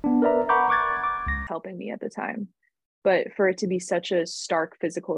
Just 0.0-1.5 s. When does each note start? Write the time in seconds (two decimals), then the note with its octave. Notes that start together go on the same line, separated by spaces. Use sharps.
0.04 B3 D4
0.22 A#4 B4 D5 E5 A#5
0.49 F#5 A#5 B5 C#6 D6 G6
0.69 C#6 D6 F#6 G#6 A6
1.04 D6
1.27 C#2 A#6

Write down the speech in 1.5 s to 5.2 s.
helping me at the time. But for it to be such a stark physical